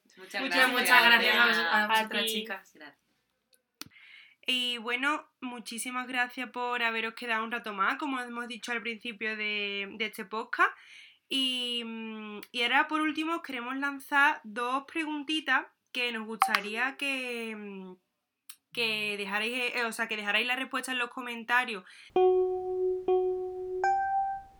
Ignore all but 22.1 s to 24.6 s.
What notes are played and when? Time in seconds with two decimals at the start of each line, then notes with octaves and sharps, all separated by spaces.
22.16 F#4
23.08 F#4
23.84 G5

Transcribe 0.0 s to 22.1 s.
Muchas Muchas, gracias. Muchas gracias a, vos- a A vosotras, chicas. Gracias. Y bueno, muchísimas gracias por haberos quedado un rato más, como hemos dicho al principio de, este podcast. Y, mm, y ahora por último os queremos lanzar dos preguntitas que nos gustaría que, mm, que dejarais, eh, o sea, que dejarais la respuesta en los comentarios